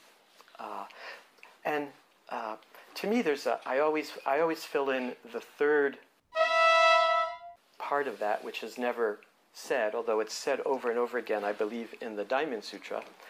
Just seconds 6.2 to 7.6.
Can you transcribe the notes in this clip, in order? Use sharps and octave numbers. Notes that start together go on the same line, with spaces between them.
E5 F5 B5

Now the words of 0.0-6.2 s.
Uh, and uh, to me, there's a, I always, I always fill in the third